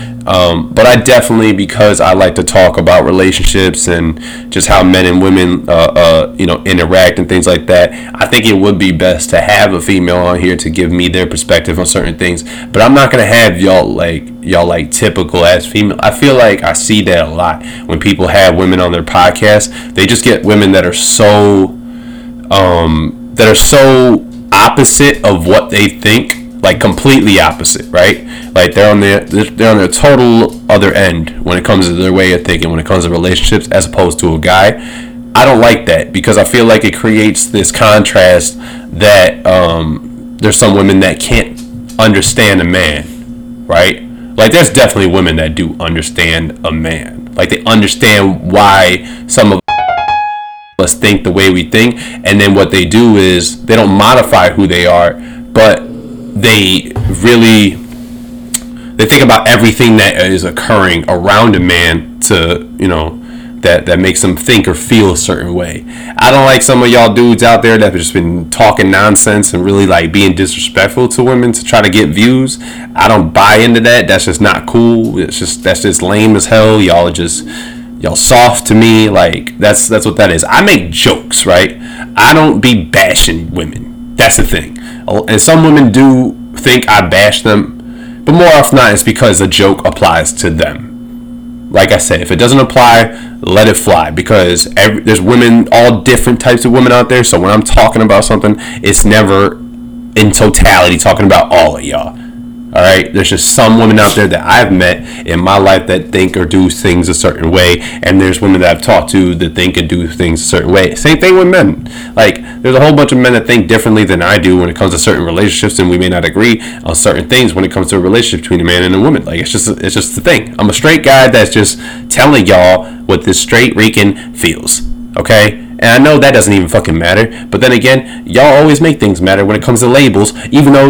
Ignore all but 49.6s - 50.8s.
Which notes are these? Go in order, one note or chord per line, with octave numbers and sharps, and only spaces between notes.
G#5
F#5
F5
G#5
G#5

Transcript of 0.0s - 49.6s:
Um, but I definitely, because I like to talk about relationships and just how men and women, uh, uh, you know, interact and things like that. I think it would be best to have a female on here to give me their perspective on certain things. But I'm not gonna have y'all like y'all like typical as female. I feel like I see that a lot when people have women on their podcast. They just get women that are so. Um, that are so opposite of what they think, like completely opposite, right? Like they're on the they're on the total other end when it comes to their way of thinking, when it comes to relationships, as opposed to a guy. I don't like that because I feel like it creates this contrast that um, there's some women that can't understand a man, right? Like there's definitely women that do understand a man Like they understand why some of